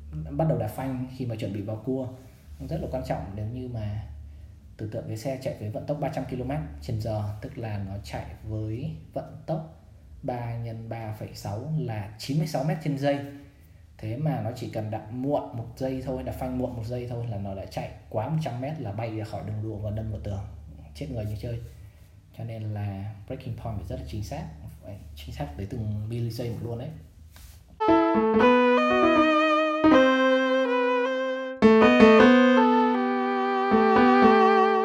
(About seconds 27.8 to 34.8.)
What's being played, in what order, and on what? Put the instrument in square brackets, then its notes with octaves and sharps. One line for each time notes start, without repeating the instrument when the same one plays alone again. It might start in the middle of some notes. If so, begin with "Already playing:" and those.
Already playing: [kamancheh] A4
[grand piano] E4
A3
A3
[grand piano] B3 [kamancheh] B4
[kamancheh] D#5
[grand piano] F#4
E4
D#4
D#4
[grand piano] C4 [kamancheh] C5
[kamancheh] B4
C5
[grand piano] A3
[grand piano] B3 [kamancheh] D#5
[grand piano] A3
[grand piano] B3 [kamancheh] C5
[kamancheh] A4
G4
[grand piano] A3
B3
A3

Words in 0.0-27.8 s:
bắt đầu đạp phanh khi mà chuẩn bị vào cua rất là quan trọng nếu như mà tưởng tượng cái xe chạy với vận tốc 300 km trên giờ tức là nó chạy với vận tốc 3 nhân 3,6 là 96 m trên giây. Thế mà nó chỉ cần đạp muộn một giây thôi đạp phanh muộn một giây thôi là nó đã chạy quá 100 mét là bay ra khỏi đường đua và đâm vào tường. Chết người như chơi. Cho nên là breaking point phải rất là chính xác phải chính xác tới từng millisecond một luôn đấy